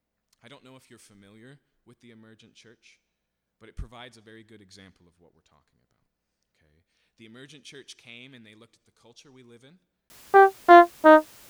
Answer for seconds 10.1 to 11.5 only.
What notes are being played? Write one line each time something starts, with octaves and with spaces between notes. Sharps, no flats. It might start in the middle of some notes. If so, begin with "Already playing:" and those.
G4
F4
D#4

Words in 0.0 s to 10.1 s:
I don't know if you're familiar with the emergent church, but it provides a very good example of what we're talking about. Okay? The emergent church came and they looked at the culture we live in,